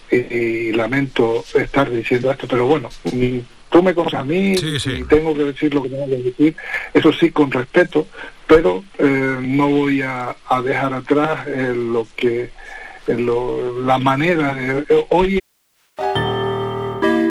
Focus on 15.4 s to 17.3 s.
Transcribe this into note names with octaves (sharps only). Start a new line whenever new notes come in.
G4 D#5 F#5 G#5
D#1 A6 G7
A#3 E4 G4 D#5